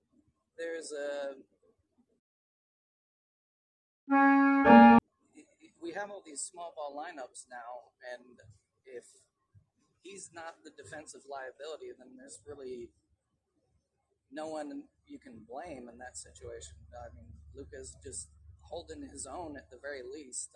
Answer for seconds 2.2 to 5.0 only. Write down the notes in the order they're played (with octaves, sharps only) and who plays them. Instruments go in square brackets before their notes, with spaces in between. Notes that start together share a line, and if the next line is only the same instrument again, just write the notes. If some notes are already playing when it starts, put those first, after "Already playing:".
[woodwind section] C#4
[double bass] A#3 [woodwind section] D5 G#5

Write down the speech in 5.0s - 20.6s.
we have all these small ball lineups now, and if he's not the defensive liability, then there's really no one you can blame in that situation. I mean, Luka's just holding his own at the very least.